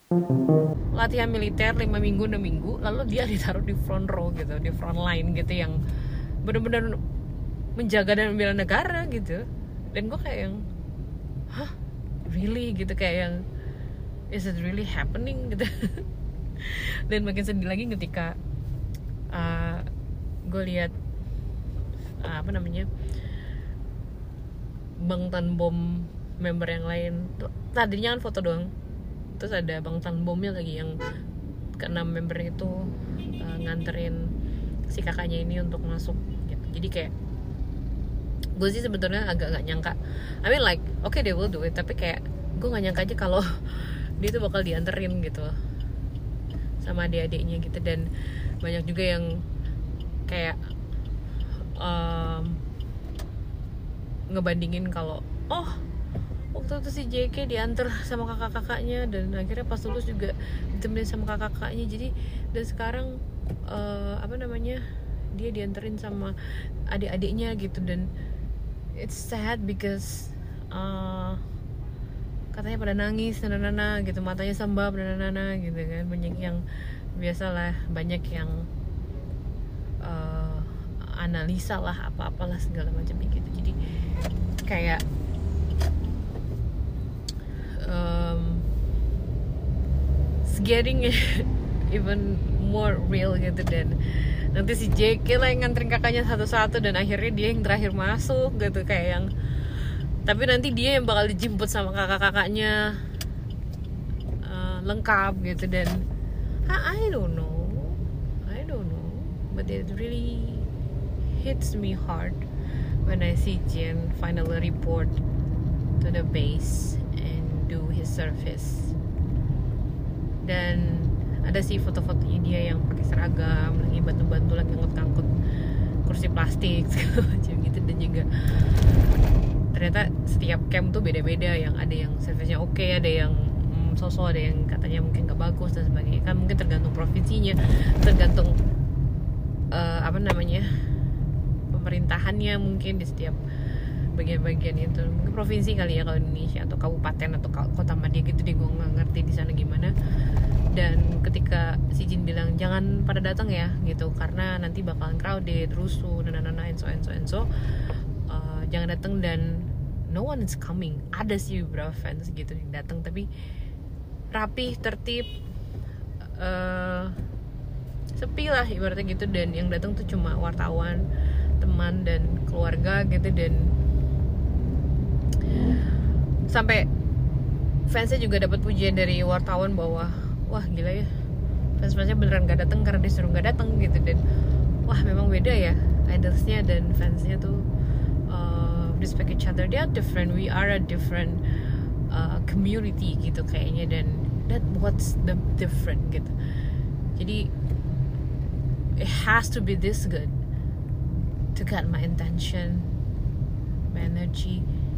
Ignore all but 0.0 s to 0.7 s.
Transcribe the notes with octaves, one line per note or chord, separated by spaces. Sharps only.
F3
C3
D#3